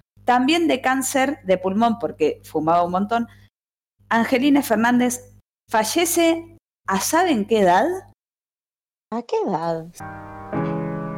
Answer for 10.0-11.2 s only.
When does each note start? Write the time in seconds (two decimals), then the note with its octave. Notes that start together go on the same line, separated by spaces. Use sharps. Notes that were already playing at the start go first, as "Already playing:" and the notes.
Already playing: G2 D#3
10.53 C#3 E3 G#3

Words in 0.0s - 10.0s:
también de cáncer de pulmón, porque fumaba un montón, Angelina Fernández fallece a ¿saben qué edad? ¿A qué edad?